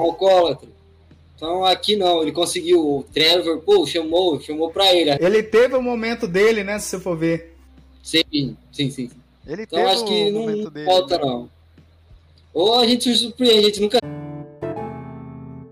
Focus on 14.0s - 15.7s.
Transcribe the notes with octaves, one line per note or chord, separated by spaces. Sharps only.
E2 G#2 D3 D4
F#2 C#3 D#4 F4 A4 E5
E2 C3 A3 G#5